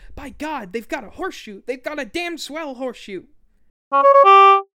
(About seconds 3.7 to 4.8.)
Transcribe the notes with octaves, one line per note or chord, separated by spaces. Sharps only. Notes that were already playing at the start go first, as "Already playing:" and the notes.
C#4
C#5
C#5
G4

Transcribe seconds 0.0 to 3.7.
By God, they've got a horseshoe. They've got a damn swell horseshoe.